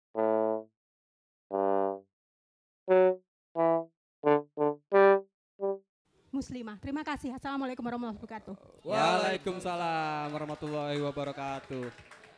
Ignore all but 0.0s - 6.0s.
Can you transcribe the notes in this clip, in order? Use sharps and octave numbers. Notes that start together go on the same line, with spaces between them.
A2
G2
F#3
E3
D3
D3
G3
G3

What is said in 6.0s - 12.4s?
muslimah. Terima kasih. Assalamualaikum warahmatullahi wabarakatuh. Waalaikumsalam warahmatullahi wabarakatuh.